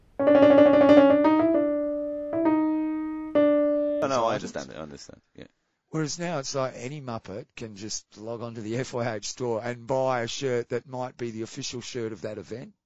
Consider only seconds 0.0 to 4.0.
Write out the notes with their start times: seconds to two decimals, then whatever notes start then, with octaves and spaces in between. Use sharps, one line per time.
0.19 C#4
0.27 D4
0.35 C#4
0.42 D4
0.50 C#4
0.58 D4
0.66 C#4
0.73 D4
0.81 C#4
0.89 D4
0.97 C#4
1.10 D4
1.24 D#4
1.39 E4
1.54 D4
2.33 E4
2.45 D#4
3.35 D4